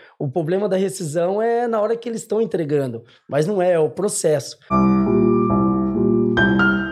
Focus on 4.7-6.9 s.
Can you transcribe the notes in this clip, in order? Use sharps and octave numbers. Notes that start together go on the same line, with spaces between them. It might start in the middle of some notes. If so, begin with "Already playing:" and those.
Already playing: C2 D6
A#2 G3
C2
A#2 G3
C2 G6
F6